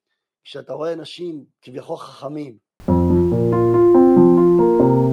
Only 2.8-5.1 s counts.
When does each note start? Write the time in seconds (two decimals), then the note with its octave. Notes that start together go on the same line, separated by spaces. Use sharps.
2.88 F2
3.10 F3
3.32 A#2
3.52 F4
3.74 F4
3.94 C4
4.16 F3
4.37 F4
4.59 A#3
4.80 C3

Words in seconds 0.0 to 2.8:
כשאתה רואה אנשים כביכול חכמים,